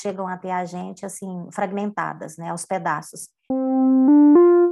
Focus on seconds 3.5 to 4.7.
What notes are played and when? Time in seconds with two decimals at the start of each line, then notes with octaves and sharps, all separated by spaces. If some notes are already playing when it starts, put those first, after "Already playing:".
Already playing: C4
4.08 D4
4.35 F4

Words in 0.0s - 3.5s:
chegam até a gente assim fragmentadas, né? Aos pedaços.